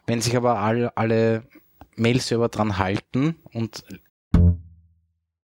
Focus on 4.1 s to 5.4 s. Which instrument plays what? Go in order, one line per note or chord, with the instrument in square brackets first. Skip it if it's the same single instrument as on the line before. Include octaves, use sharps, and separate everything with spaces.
[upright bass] F2